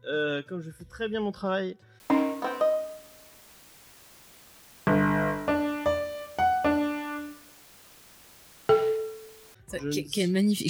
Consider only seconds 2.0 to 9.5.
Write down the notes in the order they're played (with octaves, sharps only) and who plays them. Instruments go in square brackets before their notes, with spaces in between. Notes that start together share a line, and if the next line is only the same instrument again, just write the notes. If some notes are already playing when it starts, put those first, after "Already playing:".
[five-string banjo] D#3 [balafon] C#4 D#4
[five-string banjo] B3 C4 G5
D#5
[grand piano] G1
D4
D5
F#5
D4
[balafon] A4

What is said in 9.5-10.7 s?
Je- que- Quel magnifique.